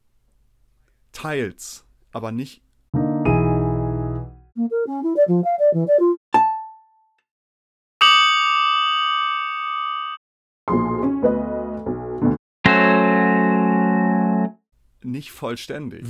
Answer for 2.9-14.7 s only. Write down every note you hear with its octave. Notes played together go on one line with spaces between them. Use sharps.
D3 A#3 D#4
B1 E3 D#4 G#4 D#7
A#3
A#4
C#4
E4
D5
F3
F5
D5
E3
D5
F4
A5
D6 D#6 G6 C#7 F#7
B1 A#2 F3 G#4 C6
C#4
D2 B3 B4 D#5
B1
D2 B2 D3
F#3 A3 C#4 F#4 C5